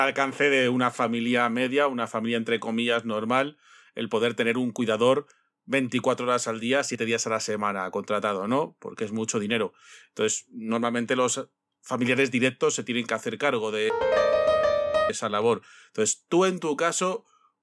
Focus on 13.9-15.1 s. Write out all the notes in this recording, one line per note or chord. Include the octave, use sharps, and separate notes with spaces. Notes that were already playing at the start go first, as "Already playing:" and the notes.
Already playing: A4 A#4
C5
D#5
D5
D#5
D#5
D5
D#5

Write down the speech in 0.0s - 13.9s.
al alcance de una familia media, una familia entre comillas normal, el poder tener un cuidador 24 horas al día, 7 días a la semana contratado, ¿no? Porque es mucho dinero. Entonces, normalmente los familiares directos se tienen que hacer cargo de